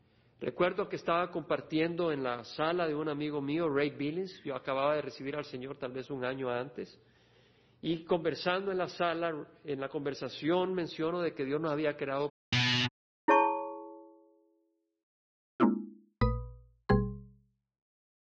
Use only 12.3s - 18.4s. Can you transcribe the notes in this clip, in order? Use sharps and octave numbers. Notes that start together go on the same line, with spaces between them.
B2
E4 G#4 C#5 A5 C#6
G#3 A#3 C4 D4 E4 F4
A1 A#2 B4 B5 D#6
A1 B2 G3 G#4 C6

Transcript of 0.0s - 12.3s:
Recuerdo que estaba compartiendo en la sala de un amigo mío, Ray Billings, yo acababa de recibir al Señor tal vez un año antes, y conversando en la sala, en la conversación menciono de que Dios nos había creado